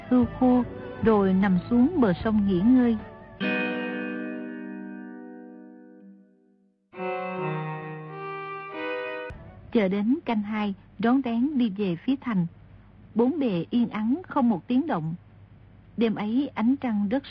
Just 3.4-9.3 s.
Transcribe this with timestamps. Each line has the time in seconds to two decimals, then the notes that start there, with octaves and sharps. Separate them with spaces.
3.41 G3 B3 D#4
6.95 F#3 C5
7.40 D#3
8.10 G4
8.71 D#4 B4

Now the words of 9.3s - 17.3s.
Chờ đến canh hai, đón rén đi về phía thành. Bốn bề yên ắng không một tiếng động. Đêm ấy ánh trăng rất